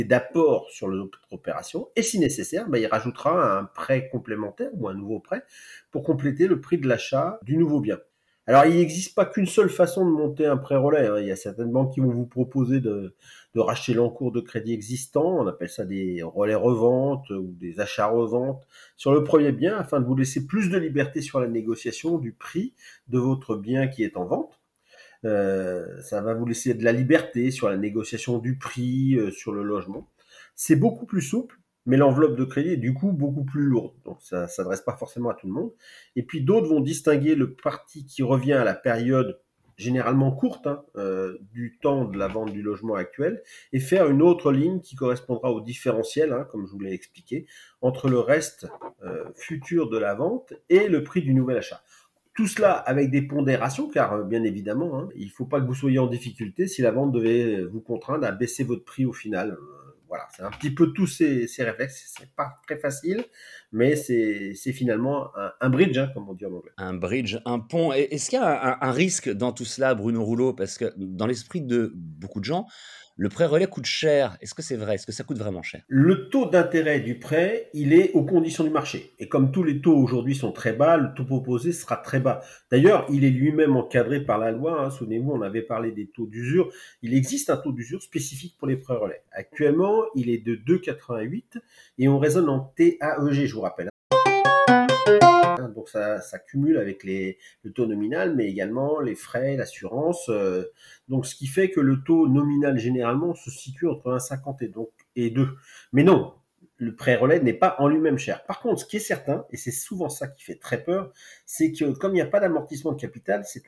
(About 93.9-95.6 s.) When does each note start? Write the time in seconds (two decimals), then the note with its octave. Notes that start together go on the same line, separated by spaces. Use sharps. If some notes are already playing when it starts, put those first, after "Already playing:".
94.12 C5
94.26 G4
94.45 C#5
94.68 B3
94.89 C5
95.06 G#3
95.21 F4
95.43 F3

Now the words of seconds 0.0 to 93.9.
d'apport sur l'autre opération, et si nécessaire, bah, il rajoutera un prêt complémentaire ou un nouveau prêt pour compléter le prix de l'achat du nouveau bien. Alors, il n'existe pas qu'une seule façon de monter un prêt relais. Hein. Il y a certaines banques qui vont vous proposer de, de racheter l'encours de crédit existant. On appelle ça des relais revente ou des achats revente sur le premier bien afin de vous laisser plus de liberté sur la négociation du prix de votre bien qui est en vente. Euh, ça va vous laisser de la liberté sur la négociation du prix, euh, sur le logement. C'est beaucoup plus souple mais l'enveloppe de crédit est du coup beaucoup plus lourde. Donc ça ne s'adresse pas forcément à tout le monde. Et puis d'autres vont distinguer le parti qui revient à la période généralement courte hein, euh, du temps de la vente du logement actuel et faire une autre ligne qui correspondra au différentiel, hein, comme je vous l'ai expliqué, entre le reste euh, futur de la vente et le prix du nouvel achat. Tout cela avec des pondérations, car euh, bien évidemment, hein, il ne faut pas que vous soyez en difficulté si la vente devait vous contraindre à baisser votre prix au final voilà, c'est un petit peu tous ces, réflexes. C'est pas très facile, mais c'est finalement un, bridge, hein, comme on dit en anglais. Un bridge, un pont. Est-ce qu'il y a un, un, risque dans tout cela, Bruno Rouleau? Parce que dans l'esprit de beaucoup de gens, le prêt relais coûte cher. Est-ce que c'est vrai? Est-ce que ça coûte vraiment cher? Le taux d'intérêt du prêt, il est aux conditions du marché. Et comme tous les taux aujourd'hui sont très bas, le taux proposé sera très bas. D'ailleurs, il est lui-même encadré par la loi. Hein. Souvenez-vous, on avait parlé des taux d'usure. Il existe un taux d'usure spécifique pour les prêts relais. Actuellement, il est de 2,88 et on raisonne en TAEG, je vous rappelle.